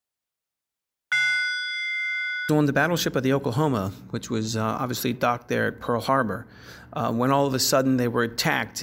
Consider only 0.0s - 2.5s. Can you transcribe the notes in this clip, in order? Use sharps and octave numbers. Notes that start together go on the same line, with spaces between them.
F#6 C7